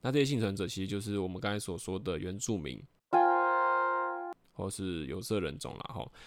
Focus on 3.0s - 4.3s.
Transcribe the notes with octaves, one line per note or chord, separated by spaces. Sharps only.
F4 A#4 C5 G5 G#5